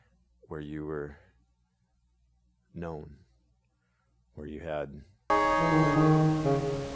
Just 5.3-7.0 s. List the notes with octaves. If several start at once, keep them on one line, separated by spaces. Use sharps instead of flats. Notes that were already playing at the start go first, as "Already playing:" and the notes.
Already playing: D#4 G#4 C#5
E3
D#3
D3
D#3
C#3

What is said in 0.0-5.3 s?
where you were known? Where you had